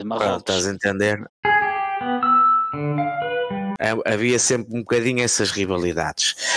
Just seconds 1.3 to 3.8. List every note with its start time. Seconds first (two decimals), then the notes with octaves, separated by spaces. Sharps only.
1.45 G#4
1.62 G4
2.01 B3
2.23 E6
2.73 D3
2.98 F5
3.22 B4
3.51 G3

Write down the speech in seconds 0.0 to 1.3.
É, Pronto, Marrocos. estás a entender?